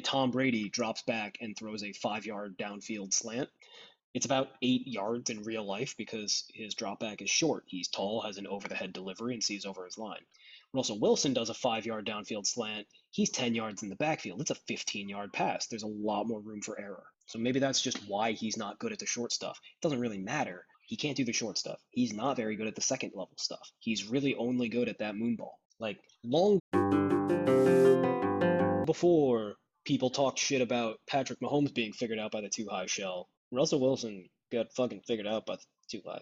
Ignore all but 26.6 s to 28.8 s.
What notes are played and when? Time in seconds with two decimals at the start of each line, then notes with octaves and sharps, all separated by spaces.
26.73 G2 F4
26.91 D3 E4
27.10 G2 F4
27.28 F3 F4
27.47 C3 G4
27.66 F3
27.85 F4
28.03 B3
28.22 G2
28.41 F3
28.59 G2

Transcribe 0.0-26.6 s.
Tom Brady drops back and throws a 5 yard downfield slant. It's about 8 yards in real life because his dropback is short. He's tall, has an over the head delivery, and sees over his line. Russell Wilson does a 5 yard downfield slant. He's 10 yards in the backfield. It's a 15 yard pass. There's a lot more room for error. So maybe that's just why he's not good at the short stuff. It doesn't really matter. He can't do the short stuff. He's not very good at the second level stuff. He's really only good at that moon ball. Like long